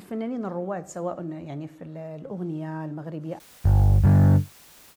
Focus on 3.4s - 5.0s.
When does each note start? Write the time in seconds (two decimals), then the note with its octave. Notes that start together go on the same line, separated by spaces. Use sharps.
3.65 G1
4.04 G2 D3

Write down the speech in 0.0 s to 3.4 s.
الفنانين الرواد سواء يعني في ال- الأغنية المغربية